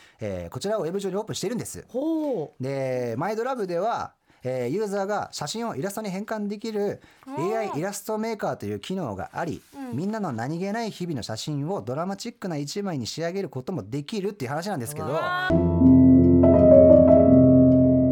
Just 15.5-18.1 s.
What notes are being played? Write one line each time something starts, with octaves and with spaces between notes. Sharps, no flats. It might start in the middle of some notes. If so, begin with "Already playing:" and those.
Already playing: F2 E3 E5
C3
F2
E5
F2 D#5
C#5
E3 D5
E5
C3